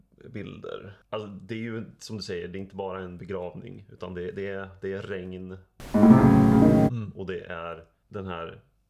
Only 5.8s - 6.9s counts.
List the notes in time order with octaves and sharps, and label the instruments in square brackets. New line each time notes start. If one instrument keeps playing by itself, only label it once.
[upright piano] G#2
A2
C3
[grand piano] A1 A2 F#3 [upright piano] C#3
[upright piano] C#3
D#3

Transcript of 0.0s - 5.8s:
bilder. Alltså, det är ju som du säger, det är inte bara en begravning. Utan det, det, är, det är regn